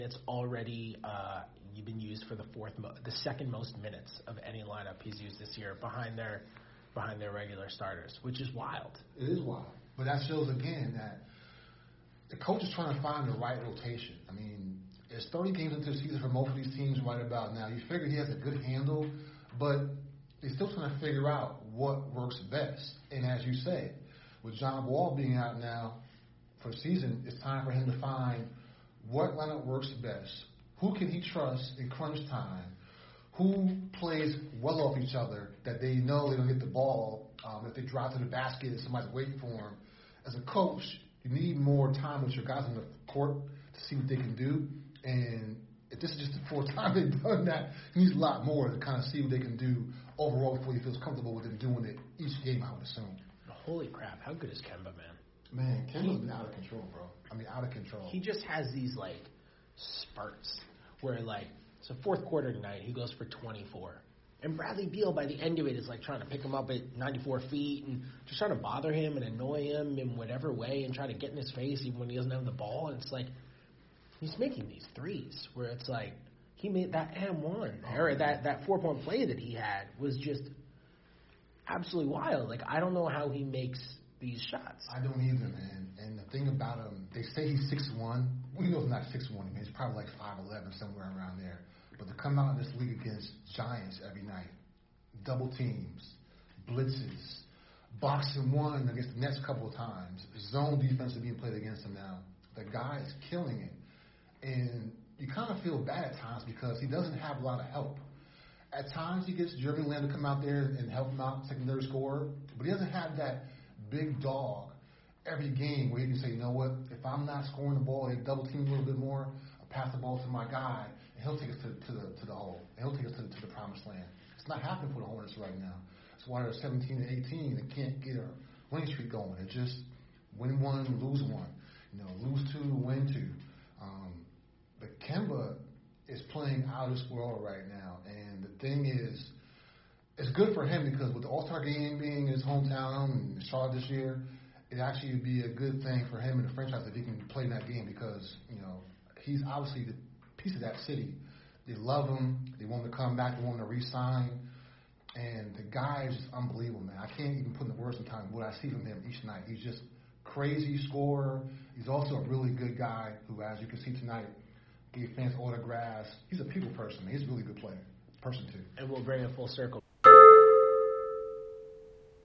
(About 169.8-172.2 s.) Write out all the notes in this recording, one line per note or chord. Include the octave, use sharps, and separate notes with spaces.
A4 C5 D#6 E6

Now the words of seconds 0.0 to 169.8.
it's already uh, been used for the fourth, mo- the second most minutes of any lineup he's used this year, behind their behind their regular starters, which is wild. It is wild, but that shows again that the coach is trying to find the right rotation. I mean, it's 30 games into the season for most of these teams right about now. You figure he has a good handle, but they're still trying to figure out what works best. And as you say, with John Wall being out now, for season, it's time for him to find what lineup works best. Who can he trust in crunch time? Who plays well off each other that they know they don't get the ball um, if they drive to the basket and somebody's waiting for them? As a coach, you need more time with your guys on the court to see what they can do. And if this is just the fourth time they've done that, he needs a lot more to kind of see what they can do overall before he feels comfortable with them doing it each game, I would assume. Holy crap, how good is Kemba, man? Man, Kemba's been out of control, bro. I mean, out of control. He just has these like spurts where like so fourth quarter tonight he goes for 24. And Bradley Beal by the end of it is like trying to pick him up at 94 feet and just trying to bother him and annoy him in whatever way and try to get in his face even when he doesn't have the ball. And it's like he's making these threes where it's like he made that M one or that that four point play that he had was just absolutely wild. Like I don't know how he makes these shots. I don't either, man. And the thing about him, they say he's six one. We know he's not six one. He's probably like five eleven, somewhere around there. But to come out in this league against giants every night, double teams, blitzes, boxing one against the Nets a couple of times, zone defense is being played against him now. The guy is killing it, and you kind of feel bad at times because he doesn't have a lot of help. At times he gets Jeremy Lamb to come out there and help him out, secondary scorer, but he doesn't have that big dog every game where you can say, you know what, if I'm not scoring the ball, they double team a little bit more, I'll pass the ball to my guy, and he'll take us to, to the to the hole. He'll take us to, to the promised land. It's not happening for the Hornets right now. That's why they're 17 and 18. They can't get a winning streak going. It's just win one, lose one. You know, lose two, win two. Um, but Kemba is playing out of this world right now. And the thing is, it's good for him because with the All Star game being in his hometown and Charlotte this year, it actually would be a good thing for him and the franchise if he can play in that game because you know he's obviously the piece of that city. They love him. They want him to come back. They want him to re-sign. And the guy is just unbelievable, man. I can't even put in the words in time what I see from him each night. He's just crazy scorer. He's also a really good guy who, as you can see tonight, gave fans autographs. He's a people person. He's a really good player, person too. And we'll bring it full circle